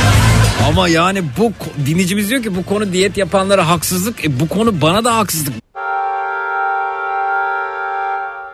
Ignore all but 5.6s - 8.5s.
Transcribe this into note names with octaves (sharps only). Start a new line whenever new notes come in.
G4 A4 A#4 C#5 F5 G5